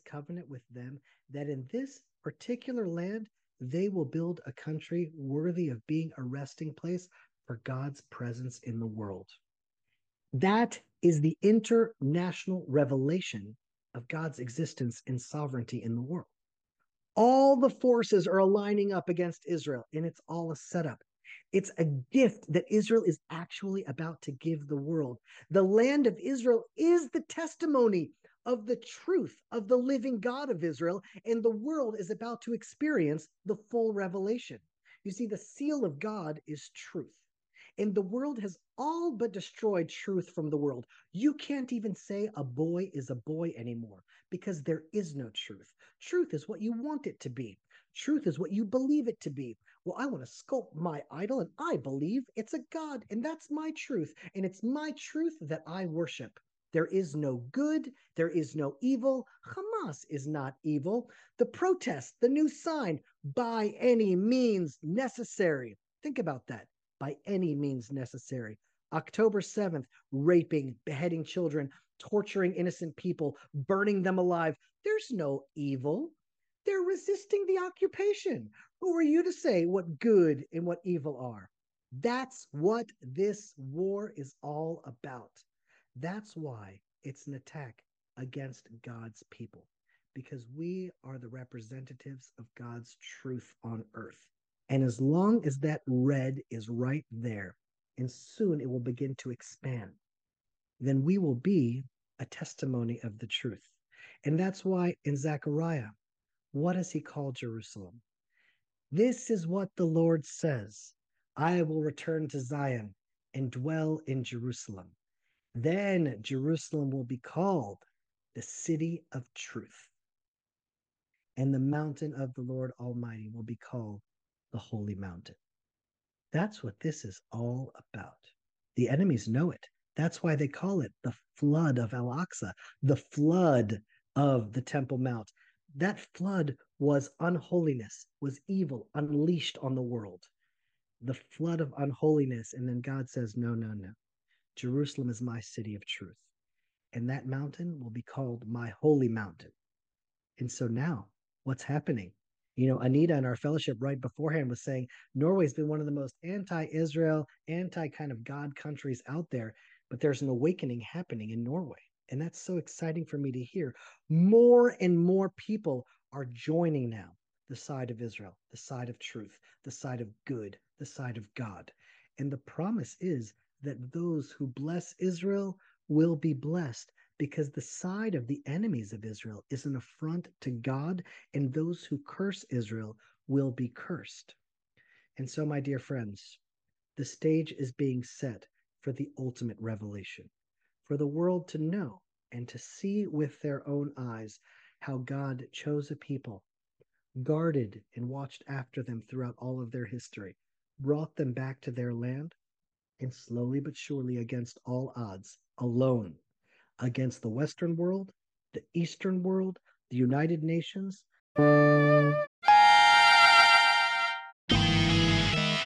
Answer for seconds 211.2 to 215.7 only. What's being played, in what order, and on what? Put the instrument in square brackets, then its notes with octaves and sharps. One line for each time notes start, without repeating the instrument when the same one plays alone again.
[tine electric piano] D3 [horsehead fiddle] D5
[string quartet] F5 G5 A#5 [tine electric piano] G#5
[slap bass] G1 G#2 A#3 [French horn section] E3 [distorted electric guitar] D#4 G5
[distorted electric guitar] D3 G#4
[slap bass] D#3 G#3 [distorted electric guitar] B3 E5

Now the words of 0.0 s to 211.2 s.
covenant with them that in this particular land they will build a country worthy of being a resting place for God's presence in the world. That is the international revelation of God's existence and sovereignty in the world. All the forces are aligning up against Israel, and it's all a setup. It's a gift that Israel is actually about to give the world. The land of Israel is the testimony of the truth of the living God of Israel, and the world is about to experience the full revelation. You see, the seal of God is truth. And the world has all but destroyed truth from the world. You can't even say a boy is a boy anymore because there is no truth. Truth is what you want it to be, truth is what you believe it to be. Well, I want to sculpt my idol and I believe it's a God, and that's my truth. And it's my truth that I worship. There is no good. There is no evil. Hamas is not evil. The protest, the new sign, by any means necessary. Think about that by any means necessary. October 7th, raping, beheading children, torturing innocent people, burning them alive. There's no evil. They're resisting the occupation. Who are you to say what good and what evil are? That's what this war is all about. That's why it's an attack against God's people, because we are the representatives of God's truth on earth. And as long as that red is right there, and soon it will begin to expand, then we will be a testimony of the truth. And that's why in Zechariah, what does he call Jerusalem? This is what the Lord says I will return to Zion and dwell in Jerusalem. Then Jerusalem will be called the city of truth, and the mountain of the Lord Almighty will be called the holy mountain. That's what this is all about. The enemies know it. That's why they call it the flood of Al Aqsa, the flood of the Temple Mount. That flood was unholiness, was evil unleashed on the world. The flood of unholiness. And then God says, No, no, no. Jerusalem is my city of truth. And that mountain will be called my holy mountain. And so now, what's happening? You know, Anita in our fellowship right beforehand was saying Norway's been one of the most anti Israel, anti kind of God countries out there, but there's an awakening happening in Norway. And that's so exciting for me to hear. More and more people are joining now the side of Israel, the side of truth, the side of good, the side of God. And the promise is that those who bless Israel will be blessed because the side of the enemies of Israel is an affront to God, and those who curse Israel will be cursed. And so, my dear friends, the stage is being set for the ultimate revelation, for the world to know and to see with their own eyes how God chose a people, guarded and watched after them throughout all of their history, brought them back to their land, and slowly but surely, against all odds, alone against the Western world, the Eastern world, the United Nations,